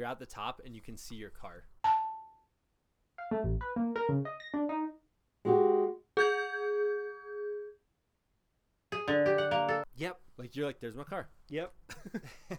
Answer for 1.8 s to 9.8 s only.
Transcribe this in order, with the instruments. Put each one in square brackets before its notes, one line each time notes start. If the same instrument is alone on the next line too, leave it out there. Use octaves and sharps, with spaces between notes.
[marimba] A5
[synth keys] F5
A3
A1
B4
A#3
A#4
C#3
D#5
A#6
D4
D#4
[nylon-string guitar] G#3 F#4 G4
[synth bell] G#4 G6 G#6
[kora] G#4
D3
G4
F#5
A#3
A4